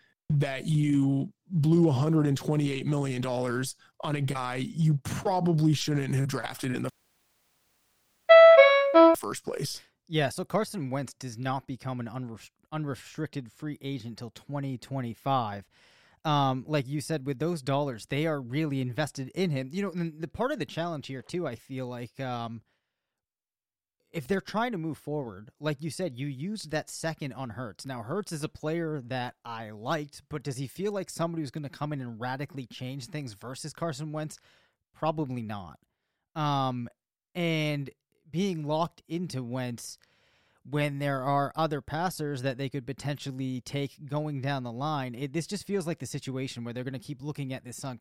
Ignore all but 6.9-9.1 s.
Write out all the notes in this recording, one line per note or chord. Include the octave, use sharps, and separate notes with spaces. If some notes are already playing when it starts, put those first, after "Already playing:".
E5
C#5
E4